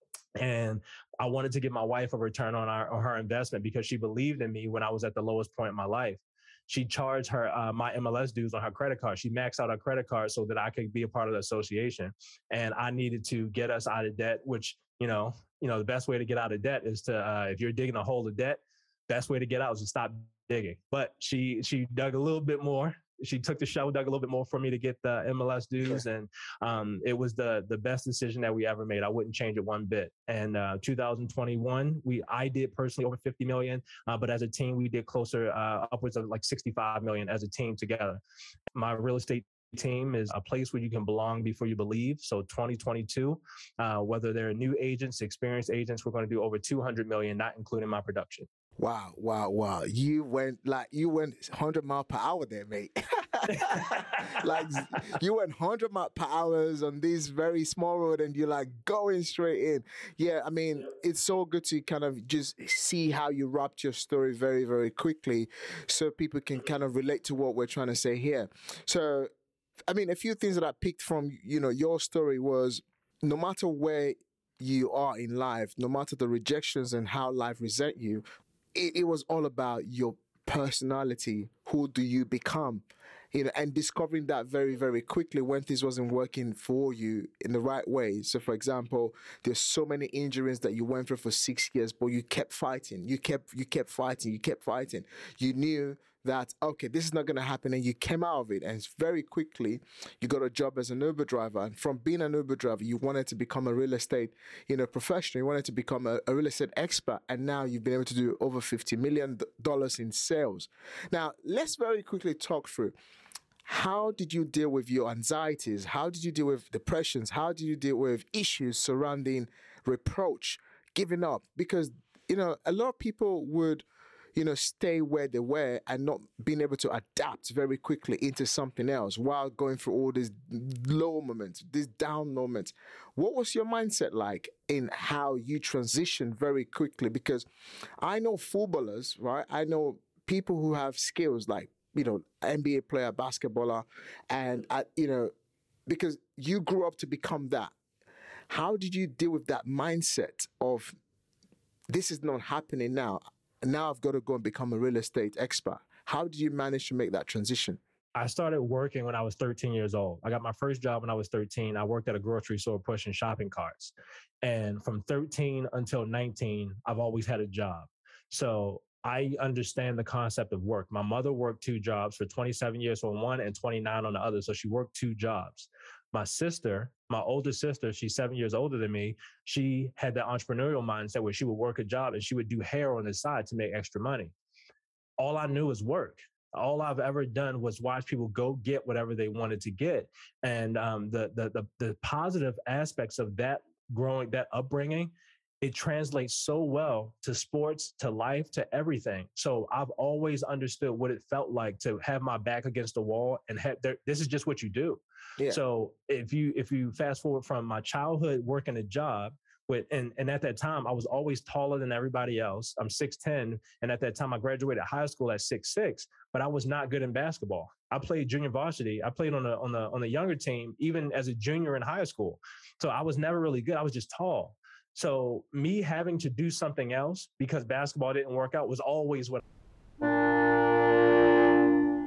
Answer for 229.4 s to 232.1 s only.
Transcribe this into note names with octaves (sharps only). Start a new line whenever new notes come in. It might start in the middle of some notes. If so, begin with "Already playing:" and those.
A#2 D4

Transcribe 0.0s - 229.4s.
And I wanted to give my wife a return on, our, on her investment because she believed in me when I was at the lowest point in my life. She charged her uh, my MLS dues on her credit card. She maxed out her credit card so that I could be a part of the association. And I needed to get us out of debt, which you know, you know, the best way to get out of debt is to uh, if you're digging a hole of debt, best way to get out is to stop digging. But she she dug a little bit more she took the show, dug a little bit more for me to get the MLS dues, and um, it was the the best decision that we ever made. I wouldn't change it one bit. And uh, 2021, we I did personally over 50 million, uh, but as a team, we did closer uh, upwards of like 65 million as a team together. My real estate team is a place where you can belong before you believe. So 2022, uh, whether they're new agents, experienced agents, we're going to do over 200 million, not including my production. Wow, wow, wow. You went like you went 100 mile per hour there, mate. like you went 100 mile per hours on this very small road and you're like going straight in. Yeah, I mean, it's so good to kind of just see how you wrapped your story very, very quickly so people can kind of relate to what we're trying to say here. So, I mean, a few things that I picked from, you know, your story was no matter where you are in life, no matter the rejections and how life resent you, it, it was all about your personality. Who do you become? You know, and discovering that very, very quickly when this wasn't working for you in the right way. So, for example, there's so many injuries that you went through for six years, but you kept fighting. You kept, you kept fighting. You kept fighting. You knew that okay, this is not going to happen, and you came out of it, and very quickly you got a job as an Uber driver, and from being an Uber driver, you wanted to become a real estate, you know, professional. You wanted to become a, a real estate expert, and now you've been able to do over fifty million dollars in sales. Now, let's very quickly talk through. How did you deal with your anxieties? How did you deal with depressions? How did you deal with issues surrounding reproach, giving up? Because, you know, a lot of people would you know, stay where they were and not being able to adapt very quickly into something else while going through all these low moments, these down moments. What was your mindset like in how you transitioned very quickly? Because I know footballers, right? I know people who have skills like, you know, NBA player, basketballer, and, I, you know, because you grew up to become that. How did you deal with that mindset of this is not happening now. Now I've got to go and become a real estate expert. How did you manage to make that transition? I started working when I was 13 years old. I got my first job when I was 13. I worked at a grocery store pushing shopping carts. And from 13 until 19, I've always had a job. So I understand the concept of work. My mother worked two jobs for 27 years on one and 29 on the other. So she worked two jobs. My sister, my older sister, she's seven years older than me. She had that entrepreneurial mindset where she would work a job and she would do hair on the side to make extra money. All I knew was work. All I've ever done was watch people go get whatever they wanted to get. And um, the, the, the, the positive aspects of that growing, that upbringing it translates so well to sports, to life, to everything. So I've always understood what it felt like to have my back against the wall and have there, this is just what you do. Yeah. So if you if you fast forward from my childhood working a job with and and at that time I was always taller than everybody else. I'm 6'10 and at that time I graduated high school at 6'6, but I was not good in basketball. I played junior varsity. I played on the on the on the younger team even as a junior in high school. So I was never really good. I was just tall. So me having to do something else because basketball didn't work out was always what